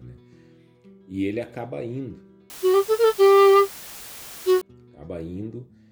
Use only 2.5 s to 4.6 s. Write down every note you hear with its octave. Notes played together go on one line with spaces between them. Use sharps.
F#4
G4
A4
A#4
A4
G4
F#4